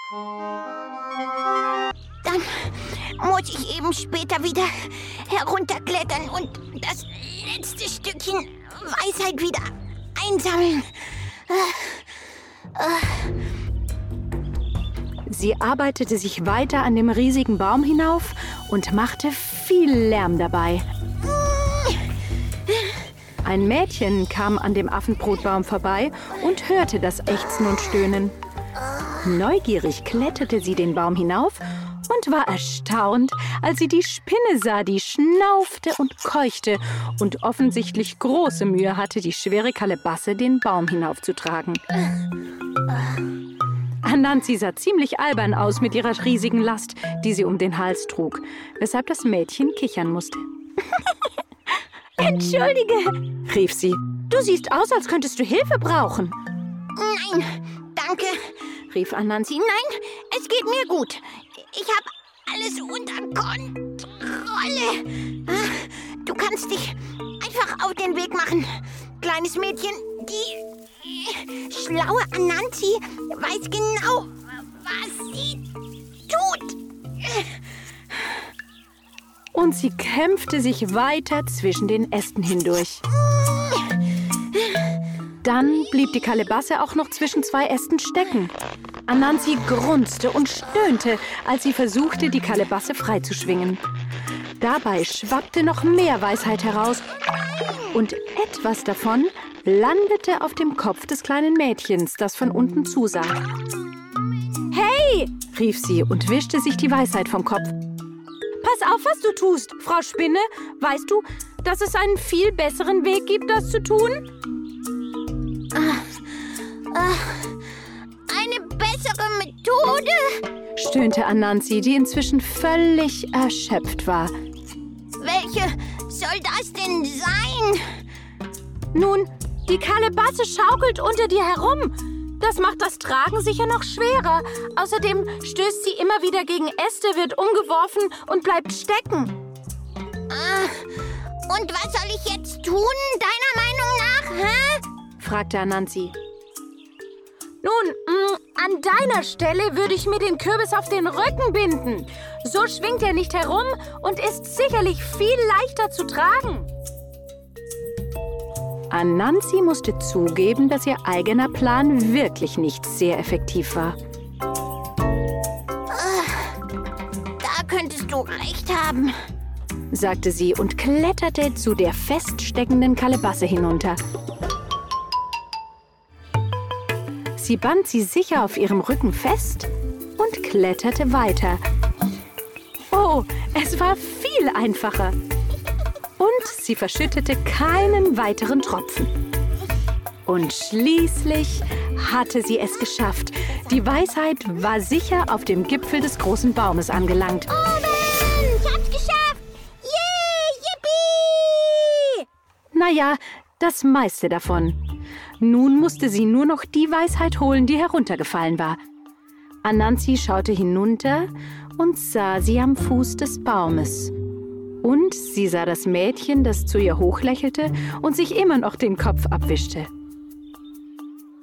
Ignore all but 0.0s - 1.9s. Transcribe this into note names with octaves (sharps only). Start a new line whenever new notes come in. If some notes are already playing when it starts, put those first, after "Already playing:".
Already playing: C6
G#3
D#4
C4
C4
C#6
C4 C6
C#6
G4
C6
G#5
G4 A#5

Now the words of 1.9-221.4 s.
dann muss ich eben später wieder herunterklettern und das letzte Stückchen Weisheit wieder einsammeln. Äh, äh. Sie arbeitete sich weiter an dem riesigen Baum hinauf und machte viel Lärm dabei. Ein Mädchen kam an dem Affenbrotbaum vorbei und hörte das Ächzen und Stöhnen. Neugierig kletterte sie den Baum hinauf und war erstaunt, als sie die Spinne sah, die schnaufte und keuchte und offensichtlich große Mühe hatte, die schwere Kalebasse den Baum hinaufzutragen. Anansi sah ziemlich albern aus mit ihrer riesigen Last, die sie um den Hals trug, weshalb das Mädchen kichern musste. Entschuldige, rief sie. Du siehst aus, als könntest du Hilfe brauchen. Nein, danke, rief Anansi. Nein, es geht mir gut. Ich habe alles unter Kontrolle. Ah, du kannst dich einfach auf den Weg machen, kleines Mädchen. Die schlaue Anansi weiß genau, was sie tut und sie kämpfte sich weiter zwischen den Ästen hindurch. Dann blieb die Kalebasse auch noch zwischen zwei Ästen stecken. Anansi grunzte und stöhnte, als sie versuchte, die Kalebasse freizuschwingen. Dabei schwappte noch mehr Weisheit heraus und etwas davon landete auf dem Kopf des kleinen Mädchens, das von unten zusah. Hey! rief sie und wischte sich die Weisheit vom Kopf. Pass auf, was du tust, Frau Spinne. Weißt du, dass es einen viel besseren Weg gibt, das zu tun? Ah, ah, eine bessere Methode? stöhnte Anansi, die inzwischen völlig erschöpft war. Welche soll das denn sein? Nun, die Kalebasse schaukelt unter dir herum. Das macht das Tragen sicher noch schwerer. Außerdem stößt sie immer wieder gegen Äste, wird umgeworfen und bleibt stecken. Ah, und was soll ich jetzt tun, deiner Meinung nach, hä? fragte Anansi. Nun, mh, an deiner Stelle würde ich mir den Kürbis auf den Rücken binden. So schwingt er nicht herum und ist sicherlich viel leichter zu tragen. Anansi musste zugeben, dass ihr eigener Plan wirklich nicht sehr effektiv war. Da könntest du recht haben, sagte sie und kletterte zu der feststeckenden Kalebasse hinunter. Sie band sie sicher auf ihrem Rücken fest und kletterte weiter. Oh, es war viel einfacher. Und sie verschüttete keinen weiteren Tropfen. Und schließlich hatte sie es geschafft. Die Weisheit war sicher auf dem Gipfel des großen Baumes angelangt. Oben! Naja, das meiste davon. Nun musste sie nur noch die Weisheit holen, die heruntergefallen war. Anansi schaute hinunter und sah sie am Fuß des Baumes. Und sie sah das Mädchen, das zu ihr hochlächelte und sich immer noch den Kopf abwischte.